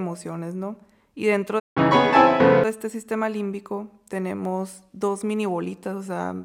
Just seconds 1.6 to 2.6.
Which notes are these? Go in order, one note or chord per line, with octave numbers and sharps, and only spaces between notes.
C#3 E3 D#4
B3 G#4 C#5 B5 C#6
C4 E4 E5 G#5 A5
E5
C#3 F3 A3 B3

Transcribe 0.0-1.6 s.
emociones, ¿no? Y dentro